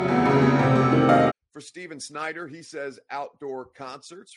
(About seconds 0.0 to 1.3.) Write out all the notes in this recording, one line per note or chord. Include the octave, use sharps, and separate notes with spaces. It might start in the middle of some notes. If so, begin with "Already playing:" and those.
Already playing: F1 C#3 F#3 E5 F#5
E2
C#3
F1
C3
F1
D#3
D#5 F5